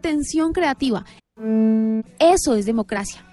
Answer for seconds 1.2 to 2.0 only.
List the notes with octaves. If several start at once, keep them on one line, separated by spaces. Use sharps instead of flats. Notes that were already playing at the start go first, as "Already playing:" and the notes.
A3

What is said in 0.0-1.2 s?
tensión creativa.